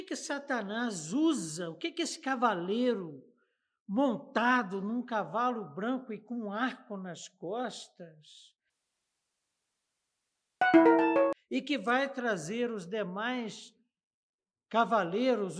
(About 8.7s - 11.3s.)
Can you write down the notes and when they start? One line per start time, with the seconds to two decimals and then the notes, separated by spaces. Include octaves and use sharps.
10.61 F#5
10.74 E4
10.86 A#4
10.99 A5
11.16 C#5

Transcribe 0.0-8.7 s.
que Satanás usa? O que que esse cavaleiro montado num cavalo branco e com um arco nas costas